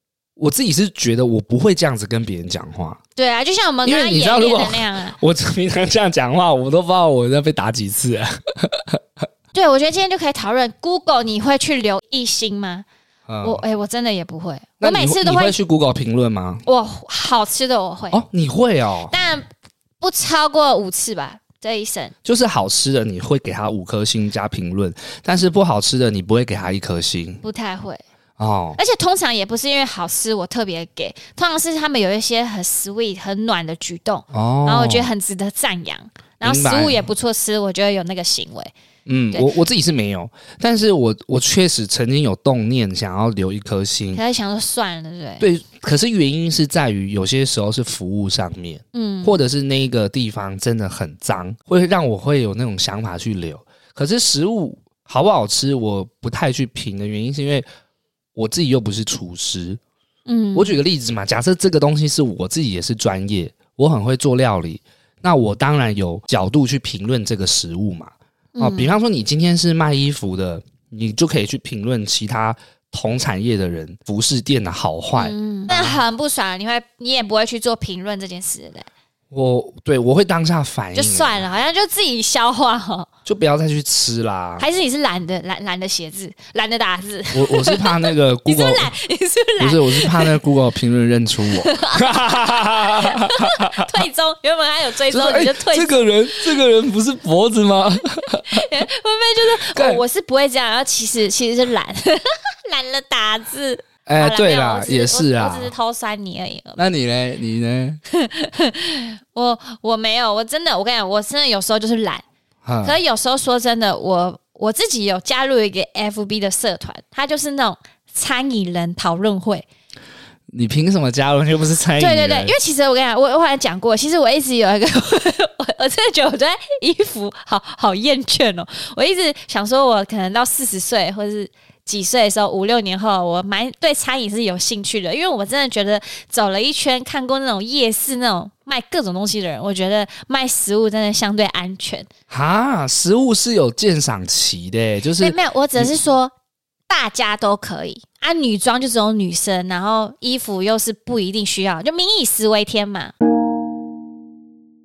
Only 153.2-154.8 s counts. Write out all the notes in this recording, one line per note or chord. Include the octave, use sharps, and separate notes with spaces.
A#3 D#4 G#5